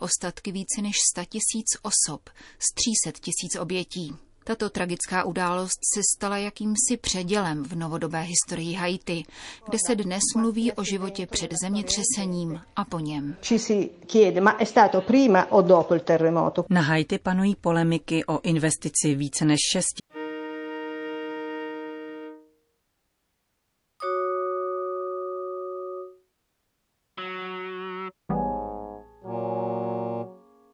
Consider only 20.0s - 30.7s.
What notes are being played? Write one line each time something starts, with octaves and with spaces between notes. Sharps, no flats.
D#4 A#4
F#4 C#5 D6 D#6
F#3
A1 G#2 G3 B3 G#4 C#5 A5
A#2 F#3 A#3 C#4 G#5